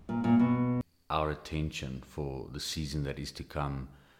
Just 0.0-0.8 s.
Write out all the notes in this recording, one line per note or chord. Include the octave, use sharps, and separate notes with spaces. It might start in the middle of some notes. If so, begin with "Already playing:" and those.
A#2
A#2
B2